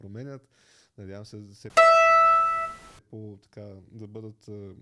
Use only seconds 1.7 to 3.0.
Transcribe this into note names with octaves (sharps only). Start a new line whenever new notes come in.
E5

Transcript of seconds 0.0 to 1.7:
променят. Надявам се все